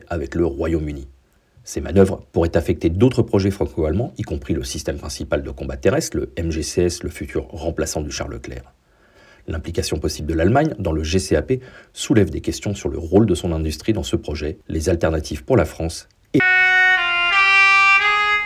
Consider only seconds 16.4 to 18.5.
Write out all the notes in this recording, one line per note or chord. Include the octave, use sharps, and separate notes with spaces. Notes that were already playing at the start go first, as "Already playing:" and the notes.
Already playing: F#4
F4
G4
G#4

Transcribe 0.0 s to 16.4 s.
avec le Royaume-Uni. Ces manœuvres pourraient affecter d'autres projets franco-allemands, y compris le système principal de combat terrestre, le MGCS, le futur remplaçant du Charles Leclerc. L'implication possible de l'Allemagne dans le GCAP soulève des questions sur le rôle de son industrie dans ce projet, les alternatives pour la France et